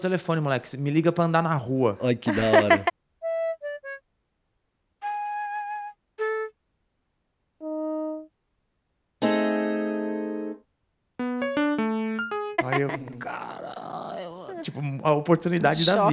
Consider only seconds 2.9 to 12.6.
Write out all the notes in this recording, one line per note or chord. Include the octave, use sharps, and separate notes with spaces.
E5
D5
C#5
G#5
A4
D#4
A3 C4 D#4 G#4 A4
B3
C#5
D4
A3
F6
G#4